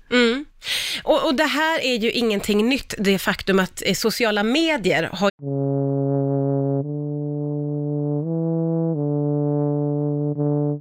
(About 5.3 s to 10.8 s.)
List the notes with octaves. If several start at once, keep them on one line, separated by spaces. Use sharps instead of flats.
C#3
D3
E3
D3
D3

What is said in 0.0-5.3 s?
Mm. Och, och det här är ju ingenting nytt, det faktum att eh, sociala medier har